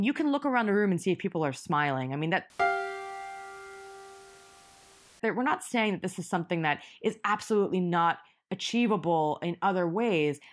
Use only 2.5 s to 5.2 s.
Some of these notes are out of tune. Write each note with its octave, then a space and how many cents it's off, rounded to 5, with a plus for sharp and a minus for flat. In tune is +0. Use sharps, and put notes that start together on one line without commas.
G4 -5 F5 +0